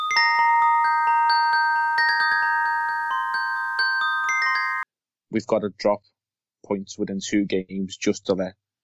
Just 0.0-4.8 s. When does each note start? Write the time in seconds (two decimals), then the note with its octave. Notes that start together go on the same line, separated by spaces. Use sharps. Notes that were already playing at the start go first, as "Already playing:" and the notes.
Already playing: D#6
0.11 C7
0.16 A#5 A#6
0.39 A#5
0.62 D#6
0.84 G6
1.07 A#5
1.30 G6
1.53 G6
1.76 A#5
1.98 G6 A#6
2.09 G#6
2.20 D#6 G6
2.31 G#6
2.42 A#5
2.66 G6
2.89 G6
3.11 C6
3.34 G6
3.56 D#6
3.79 C6 G6
4.01 D#6
4.24 D#6 C7
4.42 C6 A#6
4.55 G#6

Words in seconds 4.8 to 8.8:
we've got to drop points within two games just to let